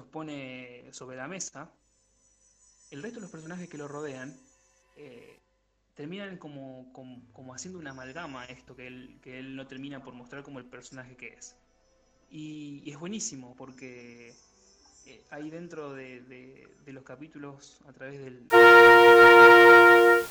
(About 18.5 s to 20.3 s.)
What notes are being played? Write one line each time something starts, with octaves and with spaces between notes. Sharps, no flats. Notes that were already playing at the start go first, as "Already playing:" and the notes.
F4 A#4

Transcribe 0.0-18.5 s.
pone sobre la mesa. El resto de los personajes que lo rodean terminan como, como, haciendo una amalgama esto que él, que él no termina por mostrar como el personaje que es. Y es buenísimo porque eh, ahí dentro de, los capítulos a través